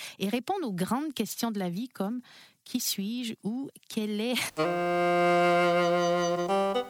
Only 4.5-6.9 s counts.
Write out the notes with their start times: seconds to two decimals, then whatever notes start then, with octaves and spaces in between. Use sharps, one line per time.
4.58 D#3
4.64 F3
6.37 F3
6.48 G3
6.75 B3